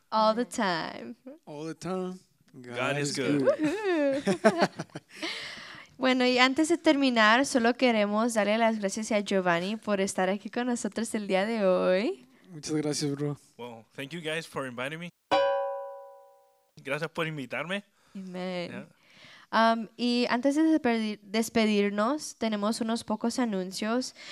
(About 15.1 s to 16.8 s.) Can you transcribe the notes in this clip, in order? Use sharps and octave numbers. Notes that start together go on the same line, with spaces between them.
B4 C#5 G5